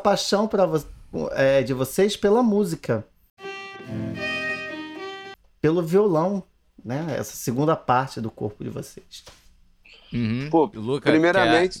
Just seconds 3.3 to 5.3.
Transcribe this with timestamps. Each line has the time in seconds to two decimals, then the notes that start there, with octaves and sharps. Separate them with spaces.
3.41 G4
3.84 F2 A2 C3
4.18 G4 D#5
4.67 D#4
4.99 G4